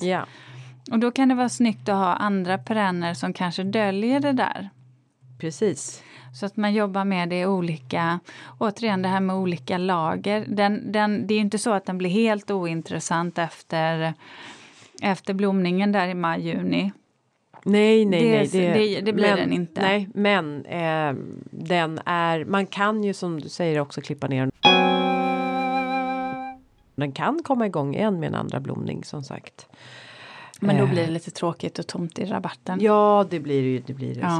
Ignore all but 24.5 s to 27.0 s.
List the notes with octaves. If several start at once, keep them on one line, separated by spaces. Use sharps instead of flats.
F#3 B3 C4 G5 G#5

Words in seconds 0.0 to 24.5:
Ja. Och då kan det vara snyggt att ha andra perenner som kanske döljer det där. Precis. Så att man jobbar med det i olika, återigen det här med olika lager. Den, den, det är inte så att den blir helt ointressant efter, efter blomningen där i maj-juni. Nej, nej, det, nej. Det, det, det blir men, den inte. Nej, men eh, den är, man kan ju som du säger också klippa ner den.